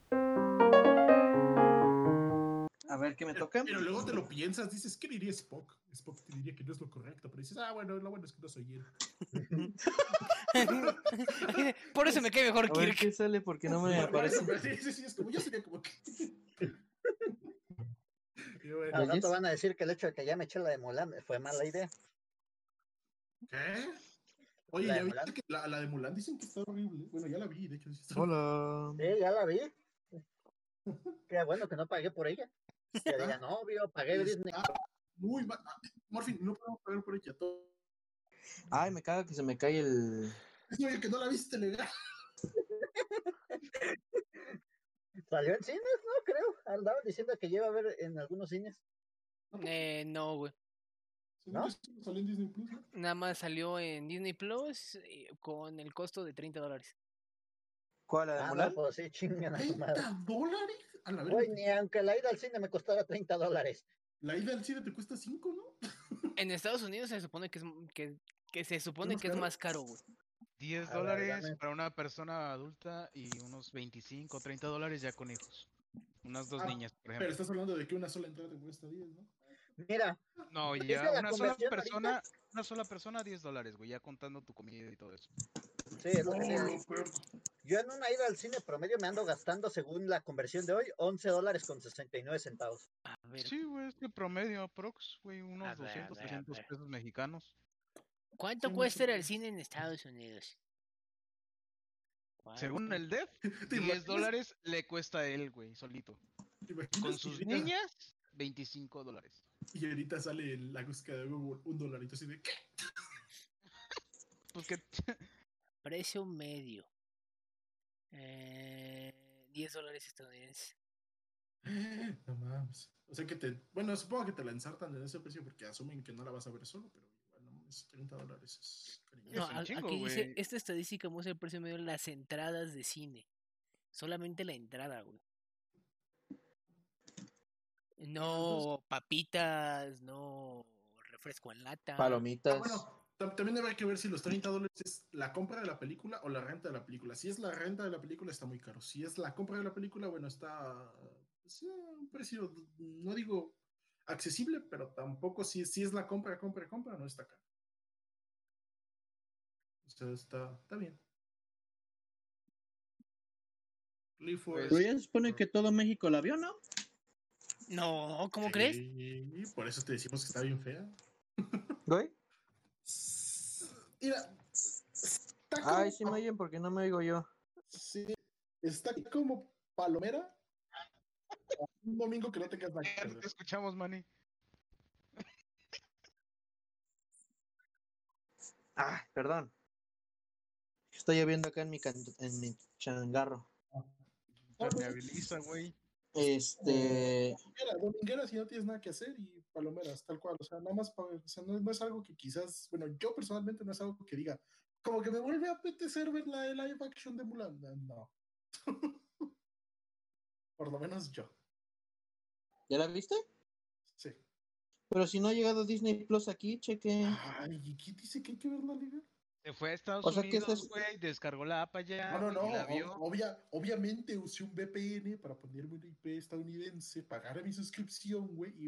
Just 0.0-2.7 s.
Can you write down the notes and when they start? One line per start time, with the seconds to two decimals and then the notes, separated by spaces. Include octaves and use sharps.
0.12 C4
0.36 G3
0.60 A#3 A#4
0.73 C#5
0.85 C#4 C#5
0.97 F5
1.08 C4 D#5
1.33 C#3
1.56 A#3 G#4
1.82 C#3
2.05 D#3
2.30 D#3